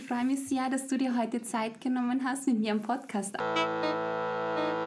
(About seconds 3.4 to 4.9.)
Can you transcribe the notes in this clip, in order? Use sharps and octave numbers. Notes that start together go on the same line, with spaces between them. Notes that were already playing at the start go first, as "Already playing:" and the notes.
Already playing: A2 E3
E4
D#4
D#4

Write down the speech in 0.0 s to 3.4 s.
freue mich sehr, dass du dir heute Zeit genommen hast, mit mir einen Podcast